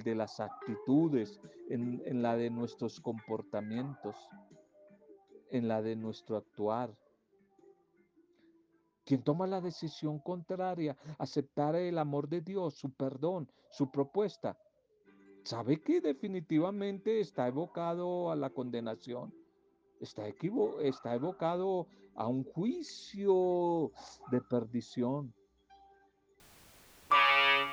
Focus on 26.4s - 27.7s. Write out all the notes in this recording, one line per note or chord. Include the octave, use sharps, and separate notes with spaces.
C#3 D6